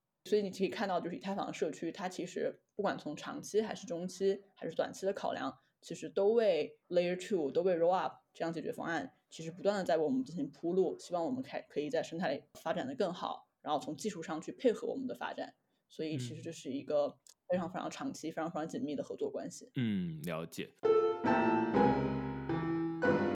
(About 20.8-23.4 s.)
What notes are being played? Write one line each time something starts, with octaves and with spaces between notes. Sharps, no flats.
F4 A4
A1 A#2 E4 G5 A5
C#2 C3 G#3 A#4 B4 G#5
E3
G#1 G2 F4 B4 F#6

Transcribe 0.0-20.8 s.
所以你可以看到，就是以太坊社区，它其实不管从长期还是中期还是短期的考量，其实都为 Layer Two 都为 Roll Up 这样解决方案，其实不断的在为我们进行铺路，希望我们开可以在生态里发展的更好，然后从技术上去配合我们的发展。所以其实这是一个。非常非常长期、非常非常紧密的合作关系。嗯，了解。